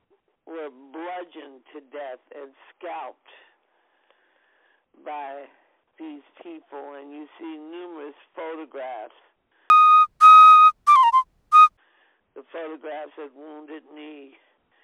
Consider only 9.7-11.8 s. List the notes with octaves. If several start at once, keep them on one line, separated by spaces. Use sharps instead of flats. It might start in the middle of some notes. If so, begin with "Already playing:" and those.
Already playing: D#6
D#6
D6
C6
A#5
C6
D#6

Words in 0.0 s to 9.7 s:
were bludgeoned to death and scalped by these people, and you see numerous photographs.